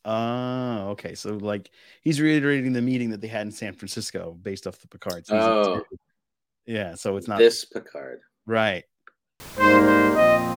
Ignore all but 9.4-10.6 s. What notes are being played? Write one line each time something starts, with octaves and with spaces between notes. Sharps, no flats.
G#2 G3 A#3 D#4 C5
C5
A#2 F3 C4 D#5